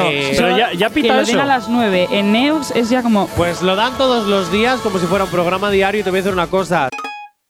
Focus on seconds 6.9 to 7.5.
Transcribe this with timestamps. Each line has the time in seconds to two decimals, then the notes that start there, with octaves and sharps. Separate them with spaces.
6.92 G#5
6.98 D#6
7.04 G#5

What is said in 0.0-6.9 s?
Eh, Pero ya- ya que pita lo eso. den a las 9 en Neus es ya como. Pues lo dan todos los días como si fuera un programa diario y te voy a decir una cosa.